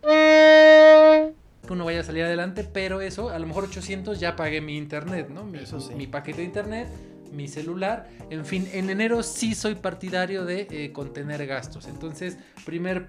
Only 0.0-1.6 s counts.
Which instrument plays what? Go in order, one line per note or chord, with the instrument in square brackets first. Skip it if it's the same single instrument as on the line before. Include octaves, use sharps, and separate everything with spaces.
[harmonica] D#4 D#5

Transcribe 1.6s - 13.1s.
que uno vaya a salir adelante, pero eso, a lo mejor 800 ya pagué mi internet, ¿no? Mi, Eso sí. mi paquete de internet, mi celular. En fin, en enero sí soy partidario de eh, contener gastos. Entonces, primer